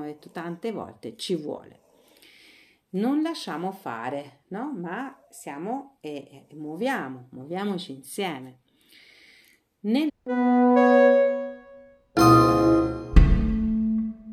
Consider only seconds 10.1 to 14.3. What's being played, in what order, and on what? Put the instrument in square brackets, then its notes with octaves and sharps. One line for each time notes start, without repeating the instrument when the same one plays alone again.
[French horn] B3 [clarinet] B4
[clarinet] C#5
[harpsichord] C#2 C6 D#6 [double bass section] B2 [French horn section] G#3 C5 [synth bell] E4
[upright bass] A3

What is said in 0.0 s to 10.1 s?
detto tante volte, ci vuole. Non lasciamo fare, no? Ma siamo e, e muoviamo, muoviamoci insieme. Nel